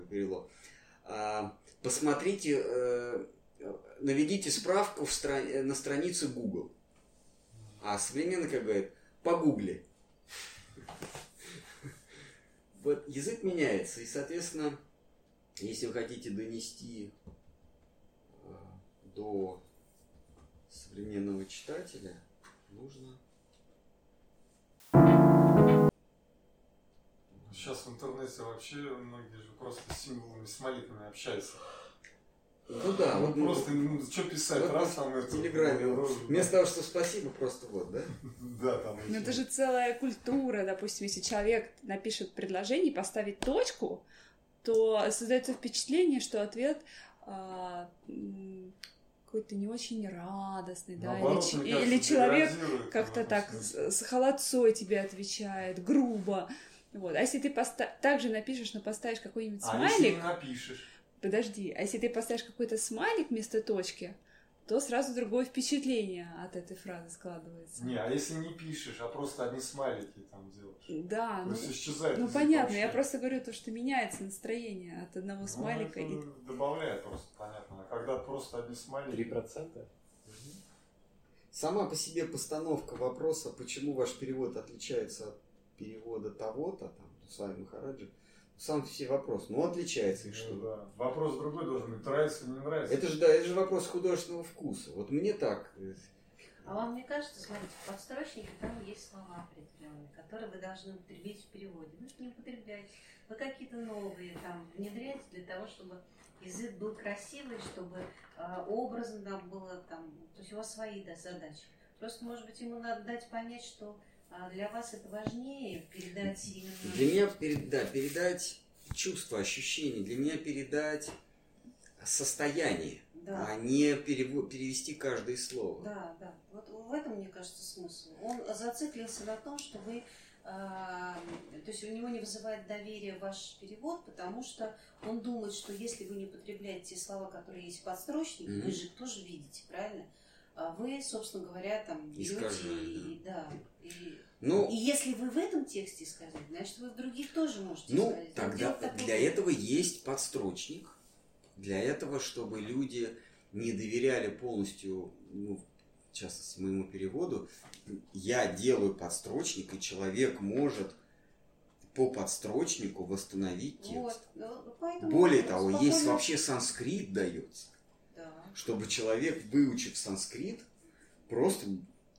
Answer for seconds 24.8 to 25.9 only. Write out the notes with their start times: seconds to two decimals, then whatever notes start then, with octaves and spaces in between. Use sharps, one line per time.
24.94 D3 F3 A#3 C#4 E4
25.55 D#3 G#3 B3